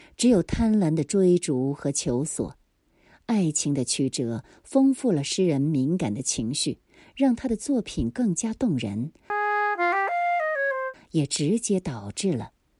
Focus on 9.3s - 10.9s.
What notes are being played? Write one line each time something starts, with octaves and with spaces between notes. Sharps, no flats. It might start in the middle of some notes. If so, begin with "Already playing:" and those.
Already playing: G#4
F4
G4
F5
D#5
C#5
C5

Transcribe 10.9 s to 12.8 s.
也直接导致了